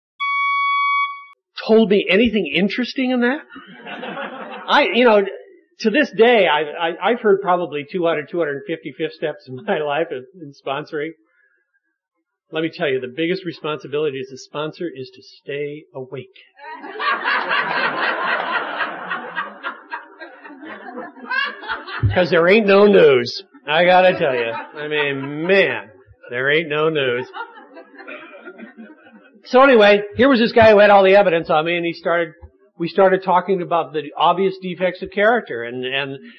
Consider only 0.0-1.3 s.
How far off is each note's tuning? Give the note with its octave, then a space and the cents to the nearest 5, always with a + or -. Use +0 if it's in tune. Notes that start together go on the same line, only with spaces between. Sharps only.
C#6 +25